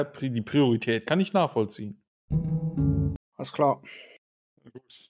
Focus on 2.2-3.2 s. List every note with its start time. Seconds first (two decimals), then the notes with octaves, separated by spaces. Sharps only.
2.30 D#1 D#3 E3
2.44 D#3 E3
2.77 C#2 F#2 D3 C#4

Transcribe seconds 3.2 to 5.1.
Alles klar. Gut,